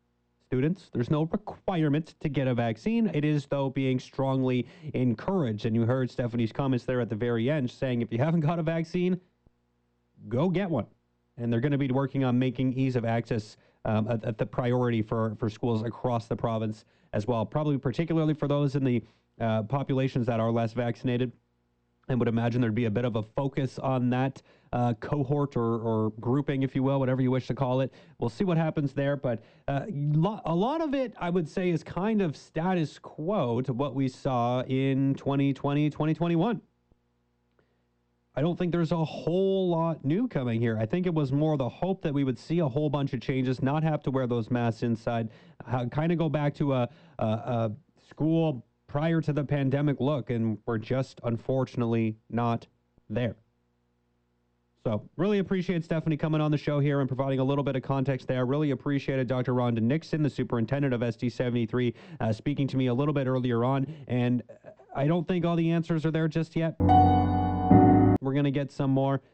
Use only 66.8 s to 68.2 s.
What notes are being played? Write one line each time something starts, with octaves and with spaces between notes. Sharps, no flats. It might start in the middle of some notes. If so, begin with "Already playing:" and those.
Already playing: F#1 F#2 F3 B3 D4
F#5
G#1 G#2 F#3 D4